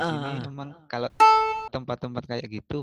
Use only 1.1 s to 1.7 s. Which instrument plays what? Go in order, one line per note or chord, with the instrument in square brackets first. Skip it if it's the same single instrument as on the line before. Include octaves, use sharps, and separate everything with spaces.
[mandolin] A4